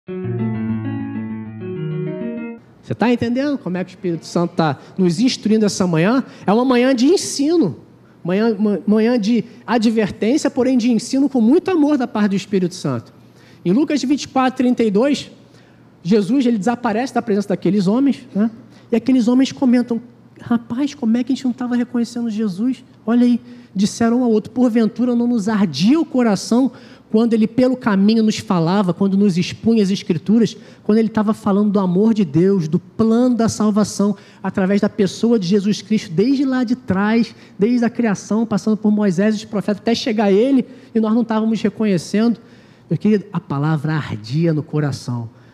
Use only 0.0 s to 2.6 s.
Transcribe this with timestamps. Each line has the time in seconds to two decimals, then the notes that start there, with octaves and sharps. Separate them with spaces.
0.08 F#3
0.24 A#2
0.39 A3
0.55 A2
0.69 A2
0.85 C#4
1.00 A2
1.15 A3
1.30 A2
1.46 A2
1.61 F#3
1.76 D#3
1.91 F#3
2.07 D#4
2.21 A#3
2.37 A#3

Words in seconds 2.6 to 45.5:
Você está entendendo como é que o Espírito Santo está nos instruindo essa manhã? É uma manhã de ensino, manhã, manhã de advertência, porém de ensino com muito amor da parte do Espírito Santo. Em Lucas 24, 32, Jesus ele desaparece da presença daqueles homens, né? e aqueles homens comentam: Rapaz, como é que a gente não estava reconhecendo Jesus? Olha aí, disseram um ao outro: Porventura não nos ardia o coração quando ele pelo caminho nos falava, quando nos expunha as Escrituras, quando ele estava falando do amor de Deus, do plano da salvação, através da pessoa de Jesus Cristo, desde lá de trás, desde a criação, passando por Moisés e os profetas, até chegar a ele, e nós não estávamos reconhecendo. Meu querido, a palavra ardia no coração.